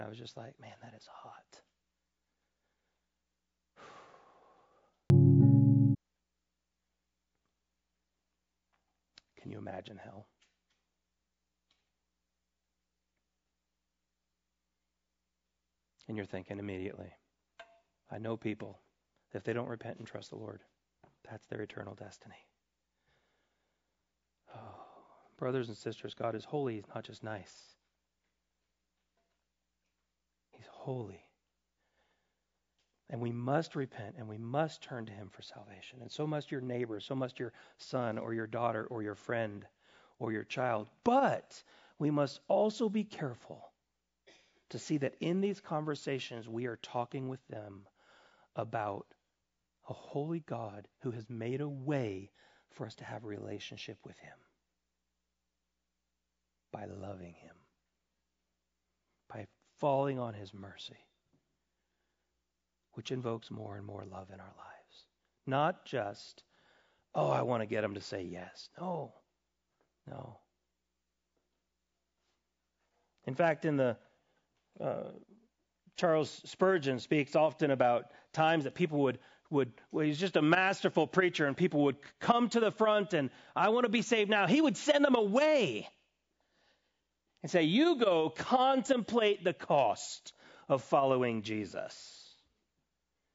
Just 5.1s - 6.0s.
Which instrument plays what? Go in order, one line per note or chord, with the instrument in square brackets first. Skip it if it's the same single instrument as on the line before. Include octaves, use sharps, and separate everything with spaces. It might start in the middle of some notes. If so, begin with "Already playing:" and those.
Already playing: [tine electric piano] G#2 F#3 C#4 F4 [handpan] C#3
[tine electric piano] A#2 G#3 C#4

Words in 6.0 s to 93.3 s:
Can you imagine hell? And you're thinking immediately, I know people, if they don't repent and trust the Lord, that's their eternal destiny. Oh, brothers and sisters, God is holy. He's not just nice, He's holy. And we must repent and we must turn to Him for salvation. And so must your neighbor, so must your son or your daughter or your friend or your child. But we must also be careful to see that in these conversations we are talking with them about a holy God who has made a way for us to have a relationship with Him by loving Him, by falling on His mercy which invokes more and more love in our lives. Not just, oh, I want to get them to say yes. No, no. In fact, in the uh, Charles Spurgeon speaks often about times that people would would well, he's just a masterful preacher and people would come to the front and I want to be saved now. He would send them away and say, "You go contemplate the cost of following Jesus."